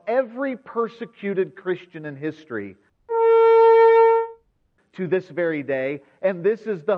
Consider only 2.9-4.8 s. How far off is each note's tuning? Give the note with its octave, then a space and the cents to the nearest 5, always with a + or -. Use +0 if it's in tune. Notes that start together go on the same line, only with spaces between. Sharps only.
A#4 -45